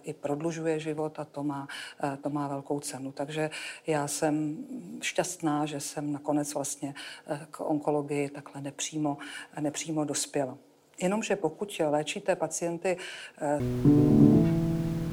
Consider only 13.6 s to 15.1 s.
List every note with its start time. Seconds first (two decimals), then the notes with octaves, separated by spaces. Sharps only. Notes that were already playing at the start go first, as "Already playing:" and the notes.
Already playing: B2
13.85 D3
13.97 B2
14.08 A2
14.20 D3
14.33 E3